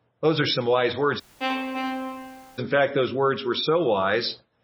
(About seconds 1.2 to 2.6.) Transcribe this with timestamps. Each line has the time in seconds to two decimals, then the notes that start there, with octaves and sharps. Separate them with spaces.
1.41 C4
1.75 C4